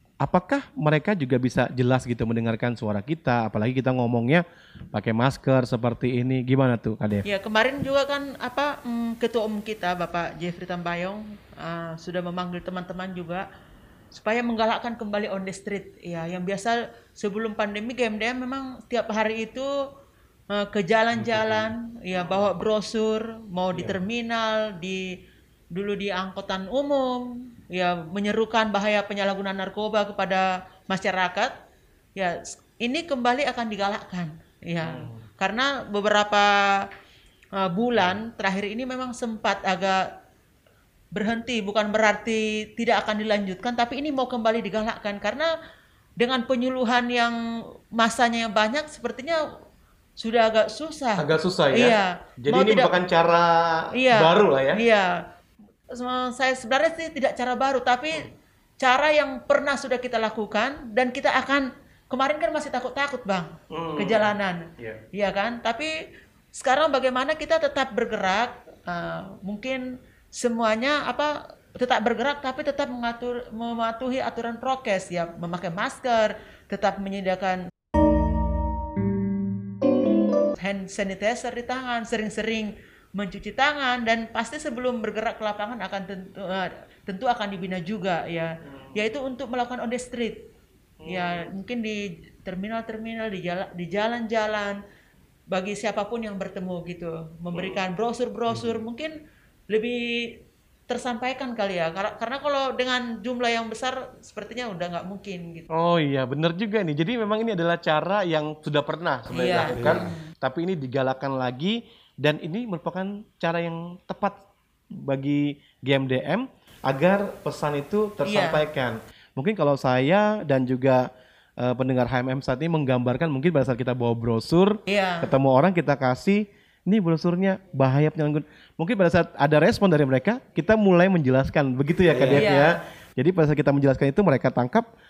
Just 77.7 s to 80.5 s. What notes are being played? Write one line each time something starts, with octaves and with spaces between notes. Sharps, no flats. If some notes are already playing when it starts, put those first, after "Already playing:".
B1 E2 A3 D#4 D5 A#5
A2 G3
B3 D4 F#4 C5 C#5
G#3 E4
B4 D5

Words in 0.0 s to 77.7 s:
apakah mereka juga bisa jelas gitu mendengarkan suara kita? Apalagi kita ngomongnya pakai masker seperti ini. Gimana tuh Kak Dev? Ya kemarin juga kan apa mm, ketua umum kita Bapak Jeffrey Tambayong uh, sudah memanggil teman-teman juga supaya menggalakkan kembali on the street. Ya yang biasa sebelum pandemi GMDM memang tiap hari itu uh, ke jalan-jalan ya bawa brosur mau di terminal di dulu di angkutan umum ya menyerukan bahaya penyalahgunaan narkoba kepada masyarakat ya ini kembali akan digalakkan ya karena beberapa uh, bulan terakhir ini memang sempat agak berhenti bukan berarti tidak akan dilanjutkan tapi ini mau kembali digalakkan karena dengan penyuluhan yang masanya yang banyak sepertinya sudah agak susah Agak susah ya. iya Jadi Mau ini tidak- bukan cara Iya, baru lah ya. Iya. Saya sebenarnya sih tidak cara baru, tapi cara yang pernah sudah kita lakukan dan kita akan kemarin kan masih takut-takut bang Hmm. ke jalanan, Iya. iya kan? Tapi sekarang bagaimana kita tetap bergerak? uh, mungkin semuanya apa tetap bergerak tapi tetap mengatur mematuhi aturan prokes ya memakai masker tetap menyediakan